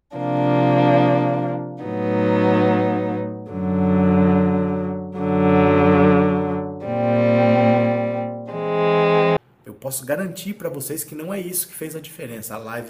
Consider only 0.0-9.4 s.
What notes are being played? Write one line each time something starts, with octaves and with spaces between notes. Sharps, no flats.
C3 F3 A#3 D4
A2 F#3 B3 D#4
F#2 D3 F#3
F#2 D3 F#3
A#2 G3 C4
E3 G#3 C4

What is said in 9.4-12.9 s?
Eu posso garantir para vocês que não é isso que fez a diferença, a live